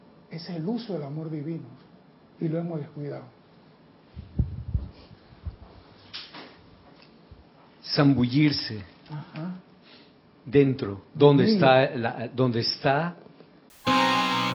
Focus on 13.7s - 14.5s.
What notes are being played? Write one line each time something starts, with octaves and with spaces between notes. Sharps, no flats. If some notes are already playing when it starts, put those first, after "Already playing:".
B1 B2 C4 C5 G#5 A#5 C6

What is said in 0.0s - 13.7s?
es el uso del amor divino y lo hemos descuidado. Zambullirse dentro, donde está, la, donde está